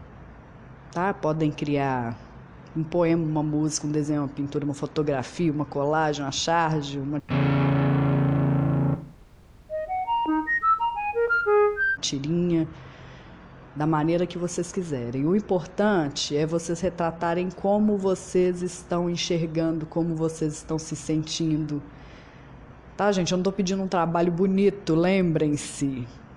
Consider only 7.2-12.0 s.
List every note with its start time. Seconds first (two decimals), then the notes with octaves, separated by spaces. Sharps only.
7.30 E2 C#3
9.71 D#5
9.88 F#5
10.07 A#5
10.27 D#4
10.47 A#6
10.62 E6
10.80 A#5
10.96 G#5
11.15 A#4
11.29 F6
11.46 G#4
11.78 G6